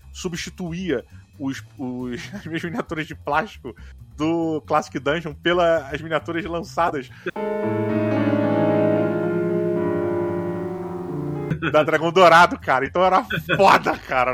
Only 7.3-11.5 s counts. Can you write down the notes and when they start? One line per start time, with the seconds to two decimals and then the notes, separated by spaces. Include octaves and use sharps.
7.36 G#3 A4
7.63 A2 E4
7.89 A2 D#4
8.11 C#4
8.16 G#3 D4
8.43 E3
8.56 D#4
8.69 G#3
8.96 G#3 F4
9.23 F3
9.49 G#3
9.76 G2
10.02 F3
10.28 F3
10.55 F#3
10.82 F2
11.08 D3
11.35 G#4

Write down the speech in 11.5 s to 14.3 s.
da Dragão Dourado, cara. Então era foda, cara.